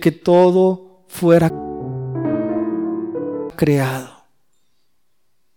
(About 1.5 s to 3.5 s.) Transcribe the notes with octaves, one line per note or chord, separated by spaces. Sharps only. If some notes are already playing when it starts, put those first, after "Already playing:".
Already playing: D2 F#4
C3
E4
A2 D#4
F4
E4
F#3
F4
D3 B4
A4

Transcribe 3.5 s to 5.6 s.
creado.